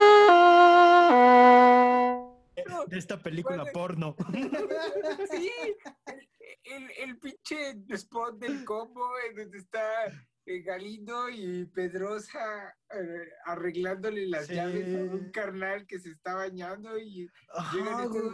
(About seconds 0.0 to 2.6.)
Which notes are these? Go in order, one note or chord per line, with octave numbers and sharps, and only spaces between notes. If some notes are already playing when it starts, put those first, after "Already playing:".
Already playing: G#4
F4
B3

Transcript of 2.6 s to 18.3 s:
de, esta película porno. Sí, el, el, el pinche spot del combo en donde está Galindo y Pedrosa eh, arreglándole las Sí. llaves a un carnal que se está bañando y llegan estos